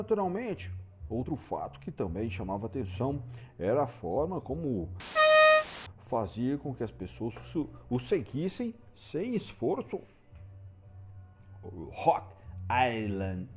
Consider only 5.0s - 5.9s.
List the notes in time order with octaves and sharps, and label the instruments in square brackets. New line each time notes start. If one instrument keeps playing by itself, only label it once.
[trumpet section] D#5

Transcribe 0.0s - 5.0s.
naturalmente. Outro fato que também chamava atenção era a forma como